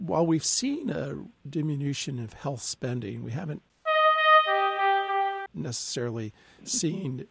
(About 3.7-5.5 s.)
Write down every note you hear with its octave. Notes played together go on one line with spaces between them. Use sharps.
D#5
D#5
G4
G4
G4